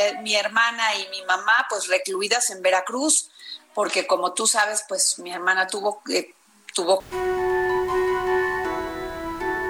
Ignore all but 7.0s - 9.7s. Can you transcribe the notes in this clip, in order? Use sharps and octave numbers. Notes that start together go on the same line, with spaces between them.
F#4 B5
B5
A5
A5
B5
F#4 C6
B5
A5
E4 B4
F#4 A4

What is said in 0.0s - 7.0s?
eh, mi hermana y mi mamá, pues recluidas en Veracruz, porque como tú sabes, pues mi hermana tuvo, eh, tuvo